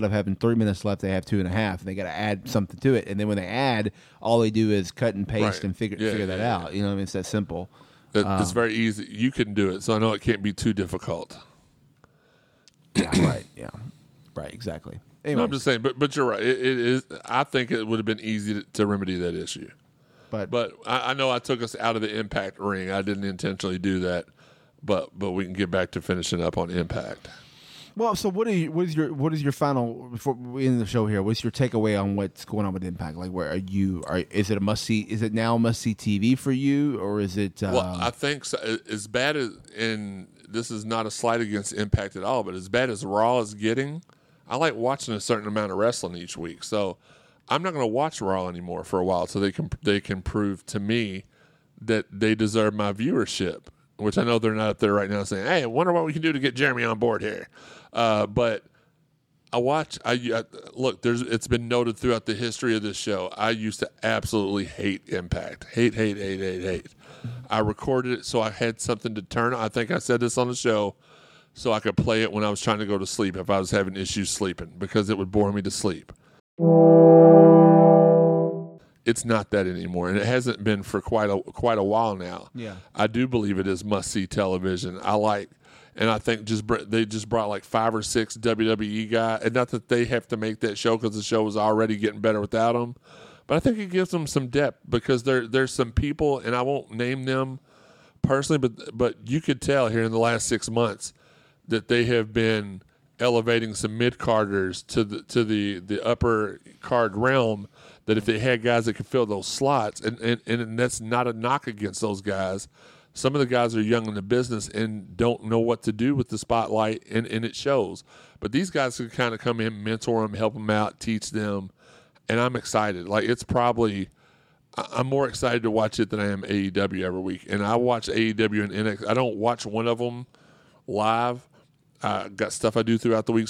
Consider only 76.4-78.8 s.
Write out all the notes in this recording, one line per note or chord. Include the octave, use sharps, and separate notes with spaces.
E3 G3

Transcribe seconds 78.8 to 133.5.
It's not that anymore, and it hasn't been for quite a quite a while now. Yeah. I do believe it is must see television. I like, and I think just they just brought like five or six WWE guys, and not that they have to make that show because the show was already getting better without them, but I think it gives them some depth because there there's some people, and I won't name them personally, but but you could tell here in the last six months that they have been elevating some mid carders to the to the the upper card realm. That if they had guys that could fill those slots, and and, and that's not a knock against those guys. Some of the guys are young in the business and don't know what to do with the spotlight, and, and it shows. But these guys can kind of come in, mentor them, help them out, teach them, and I'm excited. Like it's probably I'm more excited to watch it than I am AEW every week. And I watch AEW and NXT. I don't watch one of them live. I got stuff I do throughout the week.